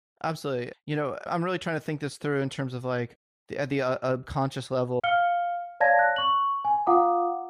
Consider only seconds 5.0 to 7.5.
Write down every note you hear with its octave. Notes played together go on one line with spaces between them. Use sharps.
F5 F6 C#7 G7
C#5 D5 F5 A5 G#6 A#6
F#6
C#6 F#7
G#5
F4 F5 F#5 A#5 D6 D#6